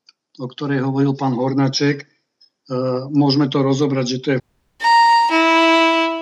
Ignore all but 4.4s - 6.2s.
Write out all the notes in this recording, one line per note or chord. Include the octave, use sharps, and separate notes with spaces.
A#5
E4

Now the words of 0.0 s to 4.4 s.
o ktorej hovoril pán Hornáček, e, môžeme to rozobrať, že to je